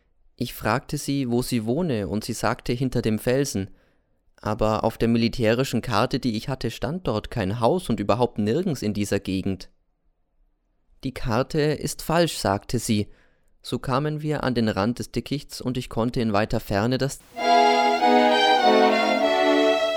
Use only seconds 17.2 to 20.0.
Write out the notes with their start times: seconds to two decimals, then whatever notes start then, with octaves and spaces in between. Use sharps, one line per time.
17.39 B3 E4 G#4 F5
18.00 B3 D#4 G#4 F#5
18.31 G5
18.61 A3 C4 D#4 F#4 F#5
18.92 F5
19.21 D4 F#4 A4 E5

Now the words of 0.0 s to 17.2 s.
Ich fragte sie, wo sie wohne, und sie sagte hinter dem Felsen. Aber auf der militärischen Karte, die ich hatte, stand dort kein Haus und überhaupt nirgends in dieser Gegend. Die Karte ist falsch, sagte sie. So kamen wir an den Rand des Dickichts und ich konnte in weiter Ferne das